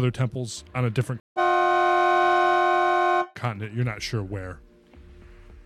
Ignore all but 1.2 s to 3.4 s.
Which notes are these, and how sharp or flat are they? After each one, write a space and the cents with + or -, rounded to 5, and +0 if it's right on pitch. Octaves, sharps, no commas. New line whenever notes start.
F4 +30 D#5 +0 F#5 +30